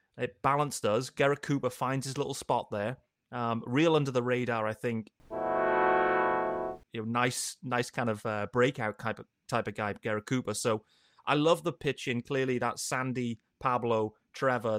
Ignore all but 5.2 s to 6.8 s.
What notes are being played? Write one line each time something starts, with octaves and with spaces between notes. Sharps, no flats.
B2 F3 A3 E4 F#4